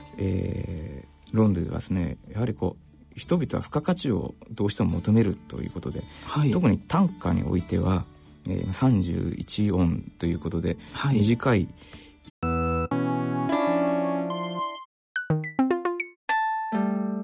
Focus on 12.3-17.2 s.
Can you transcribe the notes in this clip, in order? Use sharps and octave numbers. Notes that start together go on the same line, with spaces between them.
E2 B3 E6
B2 E3 C#4
D4 E4 F4
F3
C6
F#6
D#3
B6
C4
F4
F4
C#7
A5
G3 A3